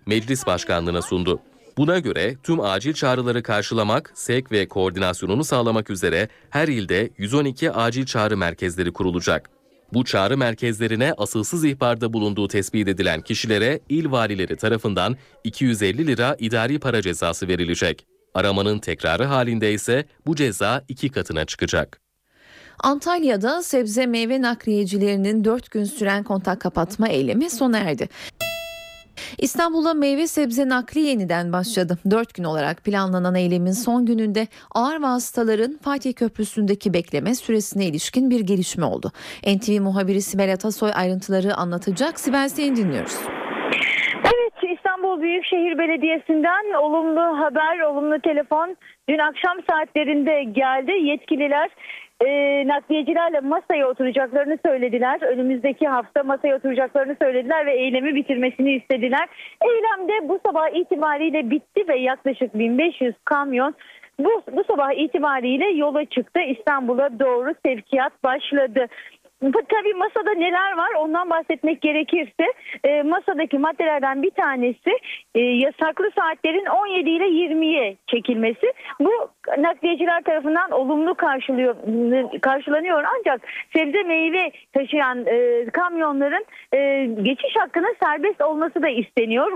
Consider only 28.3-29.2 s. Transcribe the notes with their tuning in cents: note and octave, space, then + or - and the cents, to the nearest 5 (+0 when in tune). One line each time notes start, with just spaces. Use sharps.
E5 +20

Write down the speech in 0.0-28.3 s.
Meclis Başkanlığı'na sundu. Buna göre tüm acil çağrıları karşılamak, sevk ve koordinasyonunu sağlamak üzere her ilde 112 acil çağrı merkezleri kurulacak. Bu çağrı merkezlerine asılsız ihbarda bulunduğu tespit edilen kişilere il valileri tarafından 250 lira idari para cezası verilecek. Aramanın tekrarı halinde ise bu ceza iki katına çıkacak. Antalya'da sebze meyve nakliyecilerinin 4 gün süren kontak kapatma eylemi sona erdi.